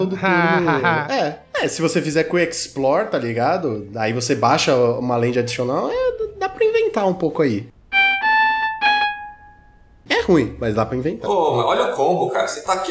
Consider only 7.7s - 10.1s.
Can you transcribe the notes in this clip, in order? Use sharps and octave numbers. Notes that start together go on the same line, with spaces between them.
G5
A5
G#5